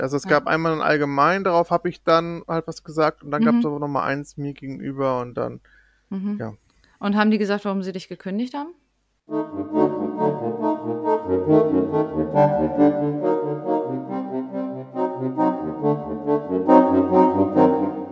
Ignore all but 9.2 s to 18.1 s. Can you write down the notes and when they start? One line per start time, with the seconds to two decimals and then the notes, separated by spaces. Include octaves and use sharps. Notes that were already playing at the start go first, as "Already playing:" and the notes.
9.30 D#3 A3 D#4
9.51 G2
9.73 D3 F#3 A3 D#4
9.95 G2
10.17 D3 F#3 A3 D#4
10.38 A#2
10.60 A3 D#4
10.82 A#2
11.03 A3 D#4
11.25 F#2
11.46 D#3 A3
11.69 F#2
11.91 D#3 A3
12.11 D#2
12.33 D3 G3 D4
12.55 D#2
12.77 D3 G3 D4
12.99 D3
13.20 F#3 A#3 D#4
13.42 D3
13.64 F#3 A#3 D#4
13.86 C3
14.08 G3 C4
14.29 C3
14.51 G3 C4
14.72 C3
14.94 F#3 C4 D#4
15.16 C3
15.37 F#3 C4 D#4
15.59 D#2
15.81 D3 A3
16.02 D#2
16.24 D3 A3
16.46 F#2
16.68 F#3 C4 D#4
16.89 F#2
17.10 F#3 C4 D#4
17.32 G2
17.54 D#3 F#3 C4 D#4
17.76 G2